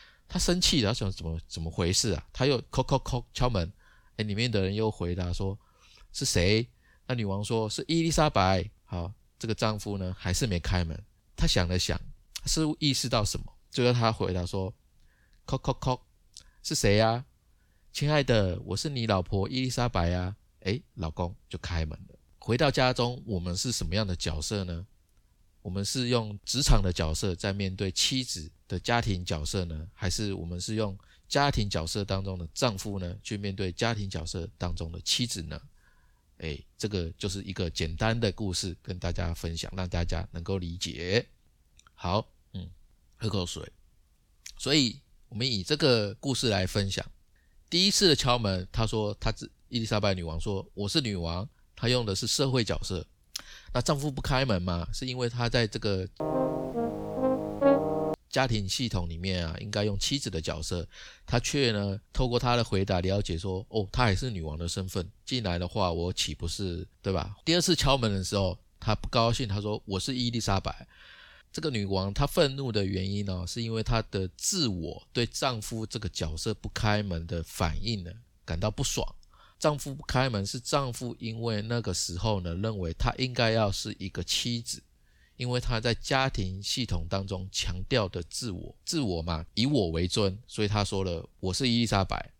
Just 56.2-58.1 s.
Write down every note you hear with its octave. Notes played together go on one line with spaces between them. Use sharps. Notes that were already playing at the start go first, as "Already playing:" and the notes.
Already playing: F2 C3 D#3
C4
G#2 D#3 A#3
C4
G2 D#3 C#4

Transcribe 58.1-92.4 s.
家庭系统里面啊，应该用妻子的角色，他却呢透过他的回答了解说，哦，她还是女王的身份进来的话，我岂不是对吧？第二次敲门的时候，他不高兴，他说我是伊丽莎白。这个女王她愤怒的原因呢，是因为她的自我对丈夫这个角色不开门的反应呢感到不爽。丈夫不开门是丈夫因为那个时候呢认为她应该要是一个妻子。因为他在家庭系统当中强调的自我，自我嘛，以我为尊，所以他说了我是伊丽莎白。